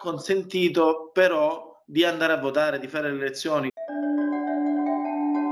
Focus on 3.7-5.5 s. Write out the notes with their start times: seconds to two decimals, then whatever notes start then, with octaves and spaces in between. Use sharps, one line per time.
3.77 E5
3.88 D4 D5
4.03 C#5
4.18 F#4 C#5 D5
4.32 D5 F#5
4.47 D4 C#5 E5
4.66 D5 F#5
4.76 F#4 C#5
4.86 E5 G5
5.05 D4 F#5 A5
5.34 F#4 C#5 F#5 A5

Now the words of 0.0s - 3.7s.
consentito però di andare a votare, di fare le elezioni?